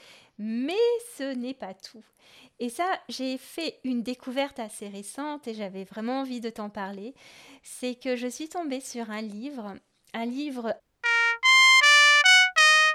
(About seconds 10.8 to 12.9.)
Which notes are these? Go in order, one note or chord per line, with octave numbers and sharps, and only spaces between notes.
A#4
C6
D5
F#5
D#5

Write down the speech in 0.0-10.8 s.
Mais ce n'est pas tout. Et ça, j'ai fait une découverte assez récente et j'avais vraiment envie de t'en parler. C'est que je suis tombée sur un livre, un livre